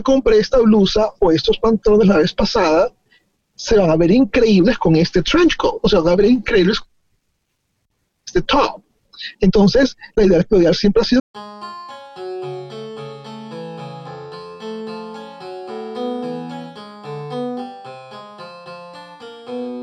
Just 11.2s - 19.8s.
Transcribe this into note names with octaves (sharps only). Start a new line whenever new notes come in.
G#3
F4
C#4
F#3
C#3
A3
C#3
A3
E3
C#3
F2
F3
A3
F3
C#4
F#3
A2
B3
E3
C#4
G#3
D3
B3
G3
C3
G#3
F3
F3
D4
A#3
B2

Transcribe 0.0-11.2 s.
compré esta blusa o estos pantalones la vez pasada, se van a ver increíbles con este trench coat, o sea, van a ver increíbles con este top. Entonces, la idea del siempre ha sido